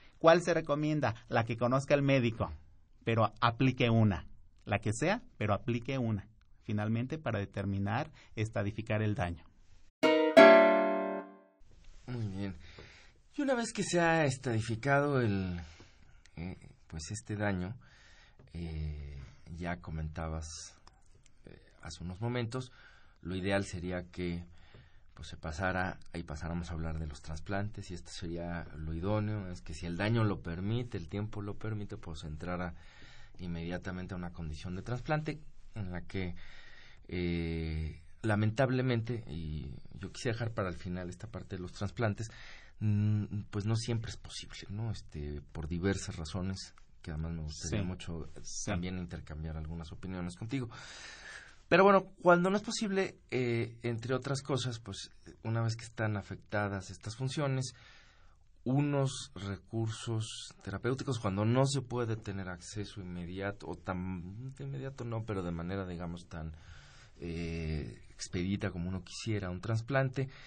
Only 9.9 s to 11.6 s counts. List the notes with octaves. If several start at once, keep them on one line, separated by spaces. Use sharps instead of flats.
D#4 A#4 B4
G3 A#3 D4 F4 C#5 E5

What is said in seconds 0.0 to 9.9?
¿Cuál se recomienda? La que conozca el médico, pero aplique una. La que sea, pero aplique una. Finalmente, para determinar, estadificar el daño.